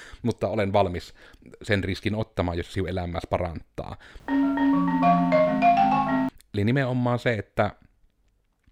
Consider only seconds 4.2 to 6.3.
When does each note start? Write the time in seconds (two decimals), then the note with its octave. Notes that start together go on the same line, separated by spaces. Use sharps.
4.28 C#4
4.43 G3
4.57 C#4
4.73 F3
4.88 C4
5.02 F3 F5
5.18 C4
5.32 D#3 D#5
5.47 G#3 C4
5.62 D#3 F5
5.77 G#3 C4 G5
5.91 D#3 G#5
6.07 G3 C4